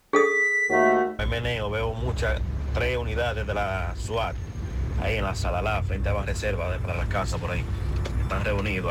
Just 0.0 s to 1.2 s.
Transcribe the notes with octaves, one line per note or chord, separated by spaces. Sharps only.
G#4 A4 D#6 B6
D#2 A3 F#4